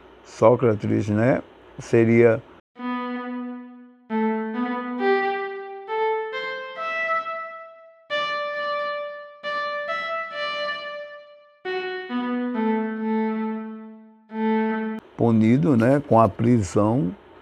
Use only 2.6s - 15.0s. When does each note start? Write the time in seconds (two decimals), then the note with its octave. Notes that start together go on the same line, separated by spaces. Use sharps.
2.78 B3
4.10 A3
4.55 B3
5.00 G4
5.88 A4
6.33 C5
6.78 E5
8.11 D5
8.55 D5
9.44 D5
9.88 E5
10.32 D5
11.66 F#4
12.10 B3
12.55 A3
12.99 A3
14.32 A3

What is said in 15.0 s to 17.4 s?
punido né, com a prisão